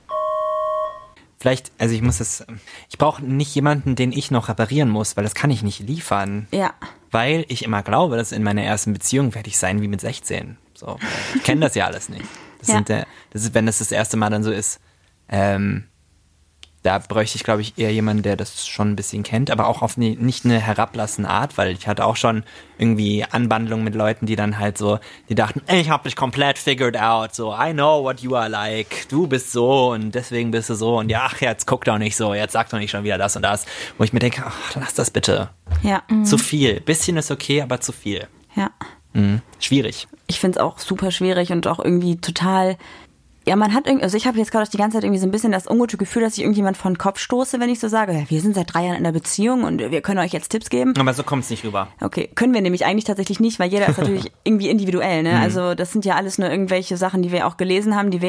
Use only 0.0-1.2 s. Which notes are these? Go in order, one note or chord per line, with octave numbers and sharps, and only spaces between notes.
D#5 C6 C#6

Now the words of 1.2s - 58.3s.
vielleicht, also ich muss das, ich brauche nicht jemanden, den ich noch reparieren muss, weil das kann ich nicht liefern. Ja. Weil ich immer glaube, dass in meiner ersten Beziehung werde ich sein wie mit 16. So, ich kenne das ja alles nicht. Das Ja. sind der, das ist, wenn das das erste Mal dann so ist. Ähm, da bräuchte ich, glaube ich, eher jemanden, der das schon ein bisschen kennt, aber auch auf ne, nicht eine herablassende Art, weil ich hatte auch schon irgendwie Anbandlungen mit Leuten, die dann halt so, die dachten, ich habe dich komplett figured out, so, I know what you are like, du bist so und deswegen bist du so und ja, ach, jetzt guck doch nicht so, jetzt sag doch nicht schon wieder das und das, wo ich mir denke, ach, lass das bitte. Ja. Zu viel. Bisschen ist okay, aber zu viel. Ja. Mhm. Schwierig. Ich finde es auch super schwierig und auch irgendwie total. Ja, man hat irgendwie, also ich habe jetzt gerade die ganze Zeit irgendwie so ein bisschen das ungute Gefühl, dass ich irgendjemand vor den Kopf stoße, wenn ich so sage, ja, wir sind seit drei Jahren in einer Beziehung und wir können euch jetzt Tipps geben. Aber so kommt es nicht rüber. Okay, können wir nämlich eigentlich tatsächlich nicht, weil jeder ist natürlich irgendwie individuell, ne? Also das sind ja alles nur irgendwelche Sachen, die wir auch gelesen haben, die wir